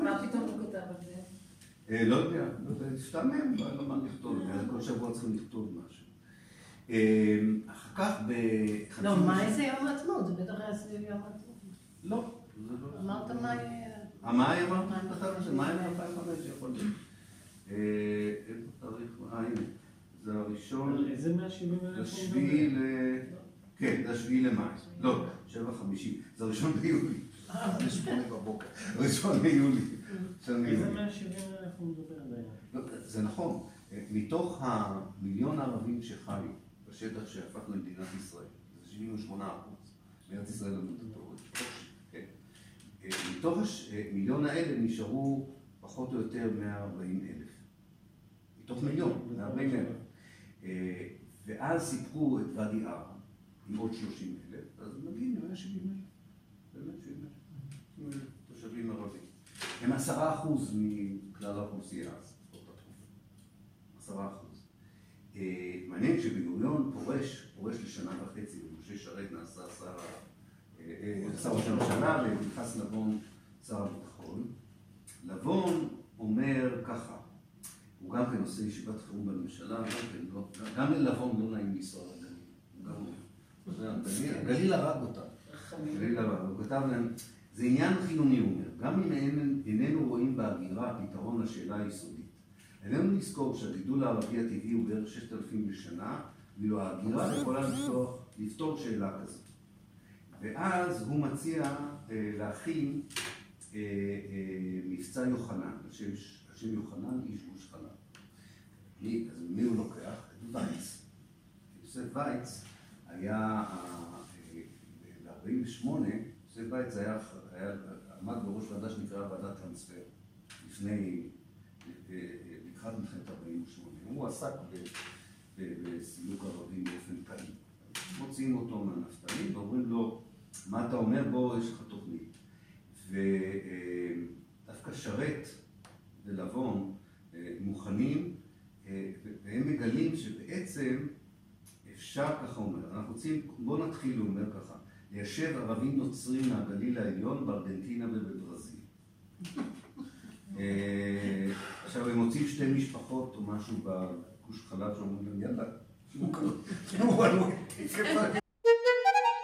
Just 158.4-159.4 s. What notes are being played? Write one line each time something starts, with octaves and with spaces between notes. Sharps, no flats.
A#4
B4
G5
G#5
A#5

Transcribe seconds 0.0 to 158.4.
מה פתאום הוא כתב על זה? אה, לא יודע, לא יודע, השתעמם, לא היה לו מה לכתוב, כל שבוע צריכים לכתוב משהו. אה, אחר כך בחצי... לא, מה איזה יום העצמאות? זה בטח היה סביב יום העצמאות. לא, לא... אמרת מה. המאי אמרת? מאי כתבת שמאי 2005 יכול להיות. אה, איזה תאריך? אה, הנה. זה הראשון, איזה 170 אלף זה הוא שביעי ל... כן, זה השביעי למאי. לא, שבע חמישי. זה הראשון ביולי. זה שמונה בבוקר. ראשון ביולי. איזה ביולי. 170 אלף הוא מדבר עדיין? לא, זה נכון. מתוך המיליון הערבים שחיו בשטח שהפך למדינת ישראל, זה 78 אחוז, בארץ ישראל המנדטורית, כן. אה, מתוך המיליון האלה נשארו פחות או יותר 140 אלף. מתוך מיליון, 140 אלף. אה, ואז סיפרו את ואדי ערה עם עוד 30 אלף, אז מגיעים ל-170 אלף. באמת 70 אלף. תושבים ערבים. הם עשרה אחוז מכלל האוכלוסייה אז. עשרה אחוז. אה, מעניין שבן גוריון פורש, פורש לשנה וחצי, ומשה שרת נעשה שר, ה- אה, שר ראש הממשלה, ונכנס לבון שר הביטחון. לבון אומר ככה, הוא גם כן עושה ישיבת חירום בממשלה, גם ללבון לא נעים לנסוע לגליל. הגליל- הרג אותה. הגליל הרג, הוא כתב להם, זה עניין חילוני, הוא אומר, גם אם איננו רואים בהגירה פתרון לשאלה היסודית. עלינו לזכור שהגידול הערבי הטבעי הוא בערך 6,000 בשנה, ואילו ההגירה יכולה לפתור, לפתור שאלה כזאת. ואז הוא מציע אה, להכין אה, אה, מבצע יוחנן, השם, יוחנן איש גוש חלב. מי, אז מי הוא לוקח? את וייץ. יוסף וייץ היה, ב-48, יוסף וייץ היה, היה, עמד בראש ועדה שנקראה ועדת טרנספר, לפני, אה, אה, לקראת מלחמת 48. הוא עסק בסילוק ערבים באופן פעיל. מוציאים אותו מהנפתלים ואומרים לו, מה אתה אומר? בוא, יש לך תוכנית. ודווקא שרת ולבון אה, מוכנים, אה, והם מגלים שבעצם אפשר, ככה הוא אומר, אנחנו רוצים, בואו נתחיל, הוא אומר ככה, ליישב ערבים נוצרים מהגליל העליון בארגנטינה ובברזיל. אה, עכשיו הם מוצאים שתי משפחות או משהו בגוש חלב שאומרים להם, יאללה.